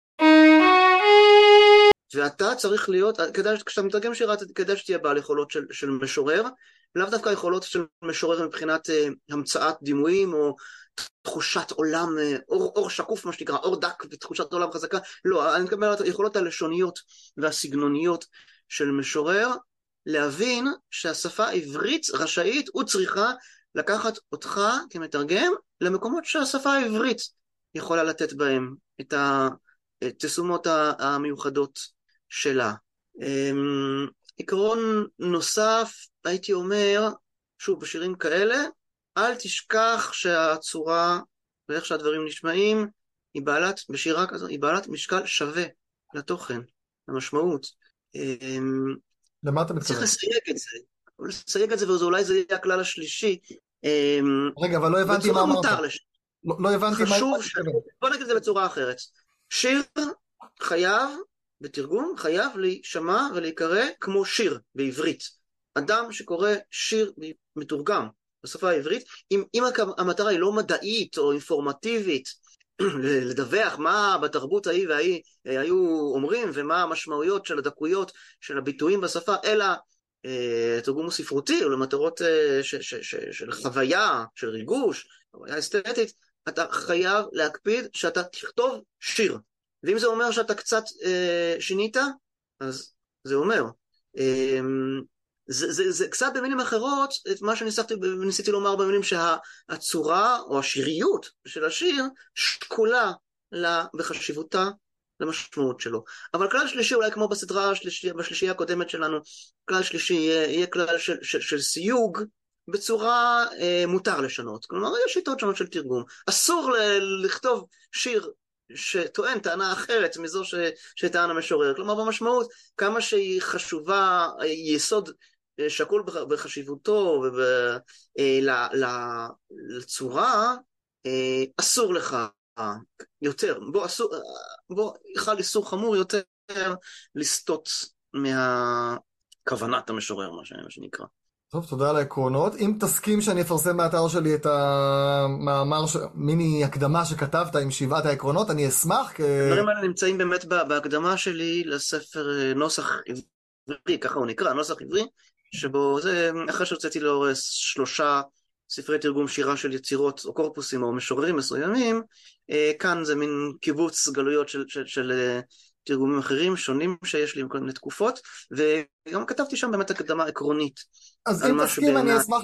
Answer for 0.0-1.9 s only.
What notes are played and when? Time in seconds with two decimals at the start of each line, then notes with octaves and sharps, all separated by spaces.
0.21 D#4
0.62 F#4
1.03 G#4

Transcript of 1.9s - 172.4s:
ואתה צריך להיות, כדאי, כשאתה מתרגם שירה, כדאי שתהיה בעל יכולות של, של משורר, לאו דווקא יכולות של משורר מבחינת uh, המצאת דימויים או תחושת עולם, uh, אור, אור שקוף מה שנקרא, אור דק ותחושת עולם חזקה, לא, אני מקבל את היכולות הלשוניות והסגנוניות של משורר, להבין שהשפה העברית רשאית וצריכה לקחת אותך כמתרגם למקומות שהשפה העברית יכולה לתת בהם את התשומות המיוחדות שלה. אמ, עקרון נוסף, הייתי אומר, שוב, בשירים כאלה, אל תשכח שהצורה ואיך שהדברים נשמעים, היא בעלת, בשירה כזו, היא בעלת משקל שווה לתוכן, למשמעות. אמ, למה אתה מתכוון? צריך לסייג את זה. לסייג את זה, ואולי זה יהיה הכלל השלישי. אמ, רגע, אבל לא הבנתי מה אמרת. לא, לא הבנתי מה... חשוב ש... בוא נגיד את זה בצורה אחרת. שיר חייב, בתרגום, חייב להישמע ולהיקרא כמו שיר בעברית. אדם שקורא שיר מתורגם בשפה העברית, אם, אם המטרה היא לא מדעית או אינפורמטיבית, לדווח מה בתרבות ההיא וההיא אה, היו אומרים ומה המשמעויות של הדקויות של הביטויים בשפה, אלא אה, תרגום ספרותי או למטרות אה, ש, ש, ש, של חוויה, של ריגוש, חוויה אסתטית, אתה חייב להקפיד שאתה תכתוב שיר. ואם זה אומר שאתה קצת אה, שינית, אז זה אומר. אה, זה, זה, זה קצת במילים אחרות, את מה שניסיתי לומר במילים שהצורה או השיריות של השיר שקולה לה בחשיבותה למשמעות שלו. אבל כלל שלישי אולי כמו בסדרה השלישי, בשלישייה הקודמת שלנו, כלל שלישי יהיה, יהיה כלל של, של, של סיוג בצורה אה, מותר לשנות. כלומר יש שיטות שונות של תרגום. אסור ל- לכתוב שיר שטוען טענה אחרת מזו ש, שטען המשורר. כלומר במשמעות כמה שהיא חשובה, יסוד אה, שקול בחשיבותו ולצורה, אה, אה, אסור לך יותר, בוא, אסור, בוא, חל איסור חמור יותר לסטות מהכוונת המשורר, מה שנקרא. טוב, תודה על העקרונות. אם תסכים שאני אפרסם באתר שלי את המאמר, ש... מיני הקדמה שכתבת עם שבעת העקרונות, אני אשמח. הדברים האלה נמצאים באמת בהקדמה שלי לספר נוסח עברי, ככה הוא נקרא, נוסח עברי, שבו זה אחרי שהוצאתי לאור שלושה ספרי תרגום שירה של יצירות או קורפוסים או משוררים מסוימים, אה, כאן זה מין קיבוץ גלויות של, של, של אה, תרגומים אחרים שונים שיש לי עם כל מיני תקופות, וגם כתבתי שם באמת הקדמה עקרונית. אז אם תסכים שבאמת... אני אשמח